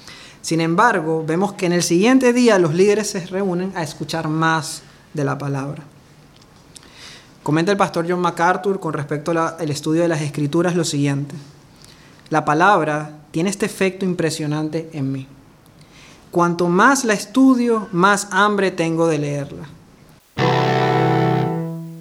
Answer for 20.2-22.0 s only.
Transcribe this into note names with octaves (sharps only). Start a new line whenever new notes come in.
C2 E3 F#4 G4 A4